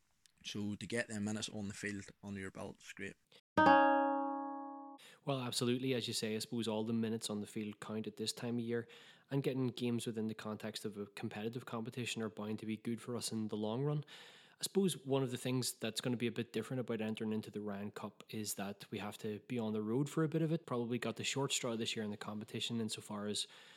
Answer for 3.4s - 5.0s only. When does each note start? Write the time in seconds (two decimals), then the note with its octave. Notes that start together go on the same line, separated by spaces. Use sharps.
3.57 D#4
3.66 C#4